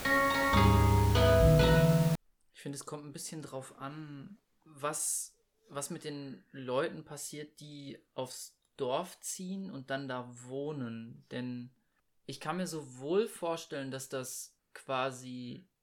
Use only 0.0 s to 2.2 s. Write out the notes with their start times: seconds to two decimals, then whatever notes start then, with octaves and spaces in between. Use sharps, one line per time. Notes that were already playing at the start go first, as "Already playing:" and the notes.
0.05 C#4 A#6
0.30 C#4 A#5
0.53 D2 G#2 G3 D#4 G#4
1.15 B3 E4
1.40 A#1 D#3
1.59 D3 E3 B4 E5 A#5